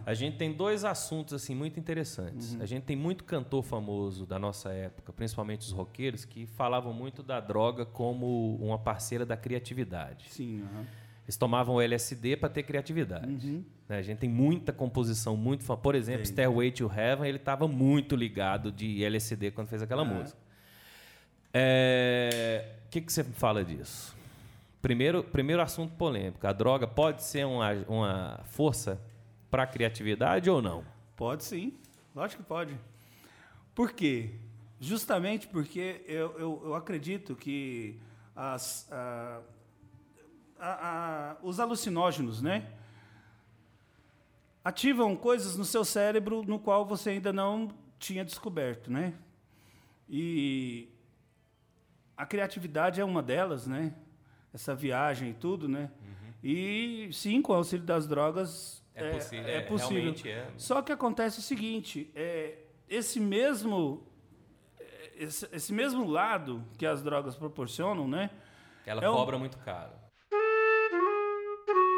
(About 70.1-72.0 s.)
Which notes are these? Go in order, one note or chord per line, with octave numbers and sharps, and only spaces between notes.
G#4
A4
F4
F#4
G#4
G#4
F#4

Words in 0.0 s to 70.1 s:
A gente tem dois assuntos assim muito interessantes. Uhum. A gente tem muito cantor famoso da nossa época, principalmente os roqueiros, que falavam muito da droga como uma parceira da criatividade. Sim, aham. Eles tomavam o LSD para ter criatividade. Uhum. Né, A gente tem muita composição muito, por exemplo, Stairway to Heaven, ele estava muito ligado de LSD quando fez aquela música. É, O que, que você fala disso? Primeiro, primeiro assunto polêmico. A droga pode ser uma, uma força para a criatividade ou não? Pode sim, lógico que pode. Por quê? Justamente porque eu, eu, eu acredito que as, a- a- a- os alucinógenos, né? Ativam coisas no seu cérebro no qual você ainda não tinha descoberto, né? E a criatividade é uma delas, né? Essa viagem e tudo, né? E sim, com o auxílio das drogas É possível, é, é possível. realmente é. Só que acontece o seguinte, é, esse mesmo esse, esse mesmo lado que as drogas proporcionam, né? Ela É um- cobra muito caro.